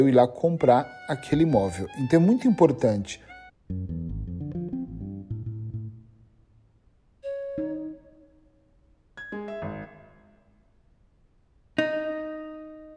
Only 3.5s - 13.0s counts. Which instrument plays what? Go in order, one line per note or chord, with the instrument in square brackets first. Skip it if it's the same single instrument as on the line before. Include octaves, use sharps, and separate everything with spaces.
[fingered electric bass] F#2
E2
G#1
F2
D3
F3
C4
A1
G2
A2
A2
A2
[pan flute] C#5
[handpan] D#4
[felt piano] G#6
G#3
E5
G#1
[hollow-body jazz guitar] D#4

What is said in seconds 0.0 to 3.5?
eu ir lá comprar aquele imóvel. Então é muito importante.